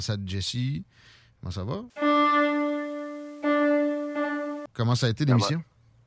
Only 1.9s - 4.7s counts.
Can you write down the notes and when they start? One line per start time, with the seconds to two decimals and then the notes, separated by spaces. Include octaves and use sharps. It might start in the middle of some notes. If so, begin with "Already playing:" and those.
1.99 D4
3.43 D4
4.16 D4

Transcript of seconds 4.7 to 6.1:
Comment ça a été l'émission?